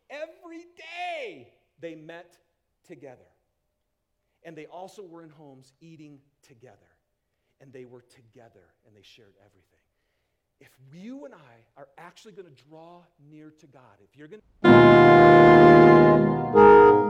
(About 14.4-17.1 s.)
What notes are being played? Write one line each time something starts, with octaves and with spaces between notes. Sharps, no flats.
D#2 B2 G#3 A#3 B3 F4
G#2 G#4 A#4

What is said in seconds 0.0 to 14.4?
Every day they met together. And they also were in homes eating together. And they were together and they shared everything. If you and I are actually going to draw near to God, if you're going